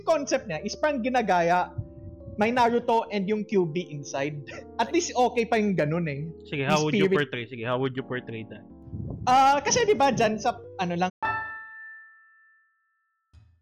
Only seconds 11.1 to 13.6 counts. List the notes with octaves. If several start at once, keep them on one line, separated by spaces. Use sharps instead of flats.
A5 E6 A6